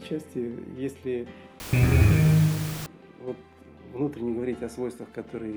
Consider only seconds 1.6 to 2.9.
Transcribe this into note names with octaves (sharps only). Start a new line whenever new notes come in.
B2
E2
C3
G#2
D#3